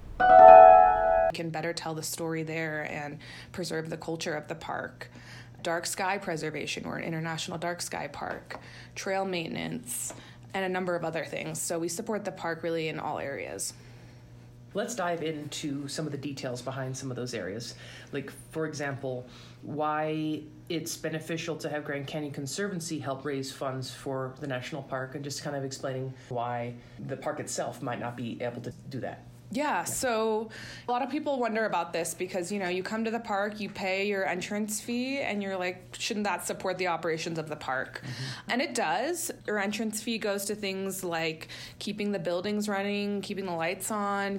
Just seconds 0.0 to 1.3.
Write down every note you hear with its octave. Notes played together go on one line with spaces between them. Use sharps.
F#5
E5
A4
G#5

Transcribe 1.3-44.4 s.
can better tell the story there and preserve the culture of the park. Dark sky preservation, we're an international dark sky park, trail maintenance, and a number of other things. So we support the park really in all areas. Let's dive into some of the details behind some of those areas. Like, for example, why it's beneficial to have Grand Canyon Conservancy help raise funds for the national park and just kind of explaining why the park itself might not be able to do that. Yeah, so a lot of people wonder about this because you know you come to the park, you pay your entrance fee, and you're like, shouldn't that support the operations of the park? Mm-hmm. And it does. Your entrance fee goes to things like keeping the buildings running, keeping the lights on,